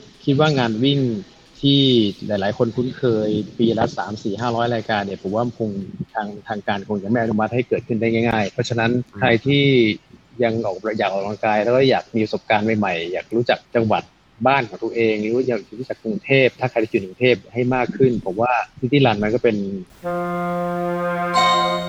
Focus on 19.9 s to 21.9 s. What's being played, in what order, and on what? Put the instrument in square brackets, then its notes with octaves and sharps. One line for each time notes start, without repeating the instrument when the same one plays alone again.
[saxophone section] F3
[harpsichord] D#5 F#5 C6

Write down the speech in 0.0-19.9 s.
คิดว่างานวิ่งที่หลาย ๆ คนคุ้นเคยปีละสามสี่ห้าร้อยรายการเนี่ยผมว่าคงทางทางการคงจะไม่อนุมัติให้เกิดขึ้นได้ง่าย ๆ เพราะฉะนั้นใครที่ยังออกอยากออกกำลังกาย แล้วก็อยากมีประสบการณ์ใหม่ๆอยากรู้จักจังหวัดบ้านของตัวเองหรือว่าอยากรู้จักกรุงเทพถ้าใครจะอยู่ในกรุงเทพให้มากขึ้นผมว่าซิตี้รันมันก็เป็น